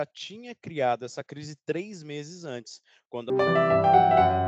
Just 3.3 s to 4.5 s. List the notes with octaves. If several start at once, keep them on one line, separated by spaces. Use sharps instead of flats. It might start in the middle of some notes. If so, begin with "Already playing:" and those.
Already playing: C3 G3
D5
E3
E5
G2 E5
G5
F#3 F#5
E5
F#2 F#5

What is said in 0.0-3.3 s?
tinha criado essa crise três meses antes, quando